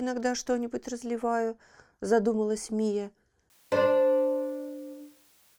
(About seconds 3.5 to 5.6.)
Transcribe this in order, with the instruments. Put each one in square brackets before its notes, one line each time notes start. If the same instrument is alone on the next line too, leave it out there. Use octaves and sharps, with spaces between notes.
[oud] D4 C5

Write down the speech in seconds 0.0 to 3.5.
иногда что-нибудь разливаю»,– задумалась Мия.